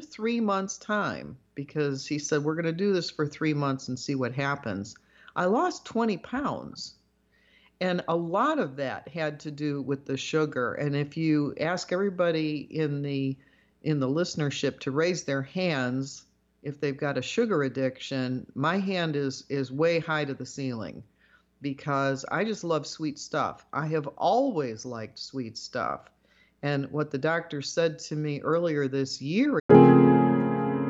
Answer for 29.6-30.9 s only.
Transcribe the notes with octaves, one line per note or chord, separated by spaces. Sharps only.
C#3 F3 A3 C4 G#4 A#4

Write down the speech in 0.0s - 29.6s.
three months' time, because he said, we're going to do this for three months and see what happens, I lost 20 pounds. And a lot of that had to do with the sugar. And if you ask everybody in the in the listenership to raise their hands if they've got a sugar addiction, my hand is is way high to the ceiling because I just love sweet stuff. I have always liked sweet stuff. And what the doctor said to me earlier this year